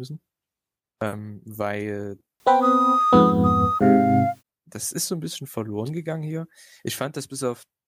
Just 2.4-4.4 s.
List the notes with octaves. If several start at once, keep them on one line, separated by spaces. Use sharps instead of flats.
B3 C4 B4 G5
D#6
F2 G#2 B3
D#6
G#2 C3 F5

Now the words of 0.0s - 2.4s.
müssen. Ähm, weil